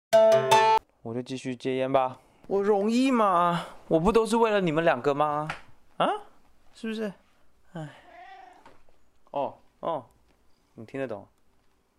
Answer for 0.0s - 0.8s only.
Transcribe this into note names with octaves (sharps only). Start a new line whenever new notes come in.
A3
C3
A3 A5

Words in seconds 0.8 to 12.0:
我就继续戒烟吧。我容易吗？我不都是为了你们两个吗？啊？是不是？哎。哦哦，你听得懂？